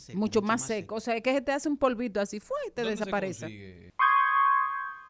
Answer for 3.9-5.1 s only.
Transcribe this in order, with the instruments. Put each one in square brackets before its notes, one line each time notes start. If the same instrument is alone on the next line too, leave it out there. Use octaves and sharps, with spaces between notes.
[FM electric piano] C6 C#6 D#6 G6 G#6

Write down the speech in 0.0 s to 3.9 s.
seco. mucho más seco. O sea, es que se te hace un polvito así, fue y te ¿Dónde se desaparece. consigue